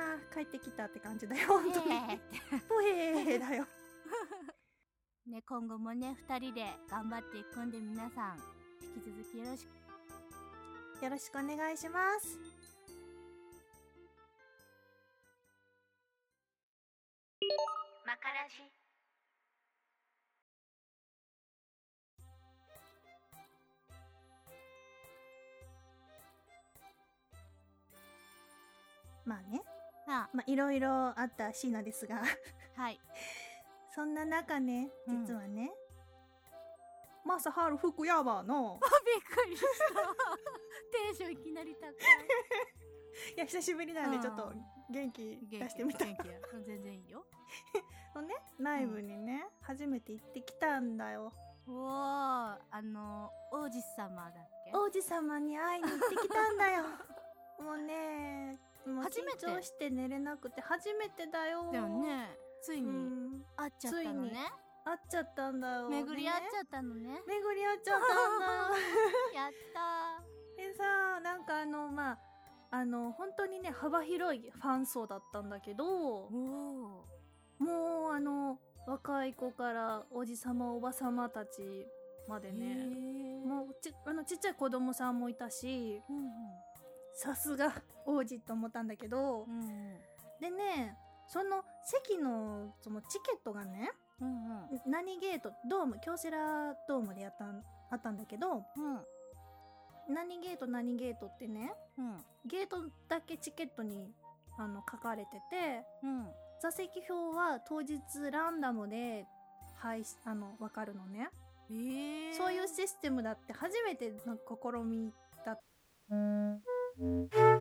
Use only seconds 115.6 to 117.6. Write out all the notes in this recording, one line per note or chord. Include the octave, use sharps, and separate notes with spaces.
G#3
B4
F2
B2 A4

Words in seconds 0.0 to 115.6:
あ帰ってきたって感じだよ。本当に。ポヘーだよ。ね今後もね2人で頑張っていくんで皆さん 引き続きよろしく。よろしくお願いします。マカラジまあね。あ。まあいろいろあった椎名ですが。はい。そんな中ねうん。実はね、マサハル福山の。びっくりした。テンションいきなり高い。いや久しぶりなんでうんちょっと元気出してみた。元気や全然いいよ。のねライブにね、初めて行ってきたんだよ。おーあの王子様だっけ？王子様に会いに行ってきたんだよ。もうね初めて緊張して寝れなくて初めてだよ。だよね。ついうにん。会っちゃったのね。会っちゃったんだよ。巡り合っちゃゃったのね。巡り合っちゃったんだやった。でさなんかあのまああの本当にね幅広いファン層だったんだけどもうあの若い子からおじさまおばさまたちまでね。もうちあのちっちゃい子供さんもいたしうんさすが王子と思ったんだけど、うんうんでねその席のそのチケットがねうんうん。何ゲートドーム京セラドームでやったんあったんだけどうん何ゲート何ゲートってねうんゲートだけチケットにあの書かれててうん座席表は当日ランダムで配しあの分かるのね、えー、そういうシステムだって初めての試み